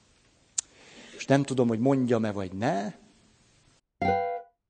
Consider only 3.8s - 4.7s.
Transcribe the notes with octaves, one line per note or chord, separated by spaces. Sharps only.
B4 F5 G5